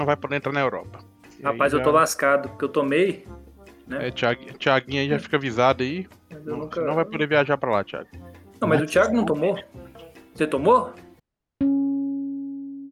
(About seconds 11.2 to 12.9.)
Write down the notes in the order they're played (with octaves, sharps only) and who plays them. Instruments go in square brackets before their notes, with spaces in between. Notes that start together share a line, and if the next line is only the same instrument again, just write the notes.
[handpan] C#4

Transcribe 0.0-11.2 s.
vai poder entrar na Europa. E Rapaz, aí eu tô já- lascado, porque eu tomei. É, Thiag- Thiaguinho aí já fica avisado aí. Não, nunca. Você não vai poder viajar pra lá, Thiago. Não, mas o Thiago não tomou? Você tomou?